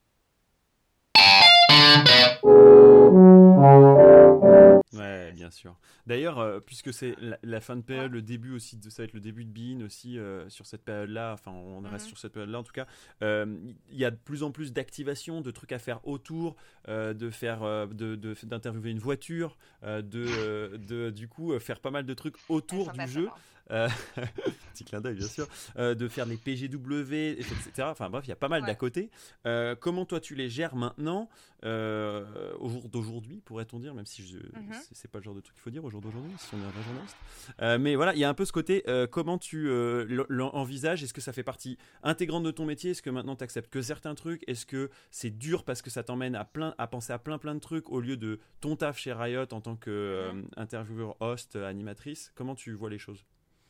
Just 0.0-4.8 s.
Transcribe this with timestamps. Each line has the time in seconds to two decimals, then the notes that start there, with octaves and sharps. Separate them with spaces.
1.16 G5 A5
1.42 F5
1.70 D3
2.06 B4 D#5
2.45 D2 B2 B3 G#4
3.10 F#3
3.57 C#3
3.96 F2 D3 G4 A4 D5
4.42 G2 C3 F#3 G3 A3 D5